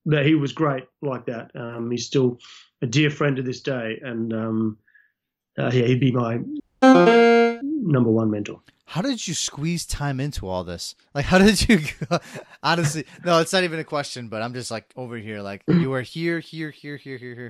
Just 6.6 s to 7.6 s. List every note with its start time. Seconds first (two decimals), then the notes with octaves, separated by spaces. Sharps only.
6.83 C4
6.94 F3
7.06 A#3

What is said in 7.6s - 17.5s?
number one mentor. How did you squeeze time into all this? Like, how did you? Honestly, no, it's not even a question. But I'm just like over here, like you are here, here, here, here, here, here,